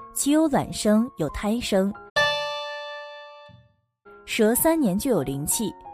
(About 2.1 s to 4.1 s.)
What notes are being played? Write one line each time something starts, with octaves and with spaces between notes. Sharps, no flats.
D5 A5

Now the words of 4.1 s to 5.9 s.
蛇三年就有灵气，